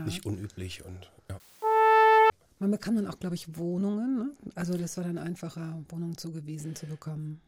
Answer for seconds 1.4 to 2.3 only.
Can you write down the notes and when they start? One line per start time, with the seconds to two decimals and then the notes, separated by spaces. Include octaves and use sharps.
1.65 A4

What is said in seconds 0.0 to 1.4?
Nicht unüblich und.